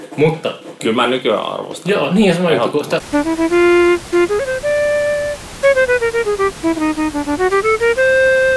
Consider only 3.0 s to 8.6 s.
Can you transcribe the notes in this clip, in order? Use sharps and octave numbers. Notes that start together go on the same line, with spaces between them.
D4
E4
E4
F4
F4
G#4
C#5
C5
D5
C#5
C5
B4
A#4
A#4
G#4
G4
E4
E4
D#4
D#4
D4
D4
F#4
G4
A4
A#4
C5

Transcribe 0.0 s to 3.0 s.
Mutta Kyllä mä nykyään arvostan. joo, niin ja sama juttu, kun sitä.